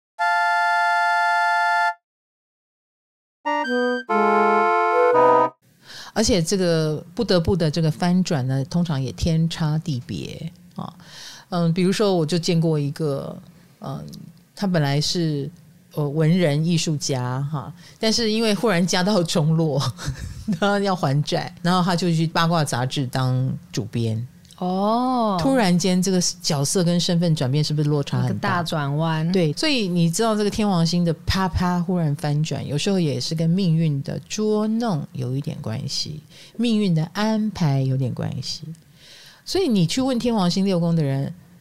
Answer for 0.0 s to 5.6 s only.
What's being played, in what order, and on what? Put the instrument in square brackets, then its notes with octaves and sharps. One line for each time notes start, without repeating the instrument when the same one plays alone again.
[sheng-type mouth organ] F5 A5
[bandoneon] D4 A#5
[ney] B3 [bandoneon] G6
[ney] G#3 [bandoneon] F4 A4
[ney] B4
[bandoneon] C3 B3 D#4